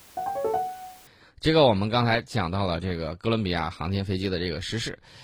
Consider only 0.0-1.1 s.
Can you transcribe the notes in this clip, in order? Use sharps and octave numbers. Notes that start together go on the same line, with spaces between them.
F#5
G5
C#5
A4
F#5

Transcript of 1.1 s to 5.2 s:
这个我们刚才讲到了这个哥伦比亚航天飞机的这个失事，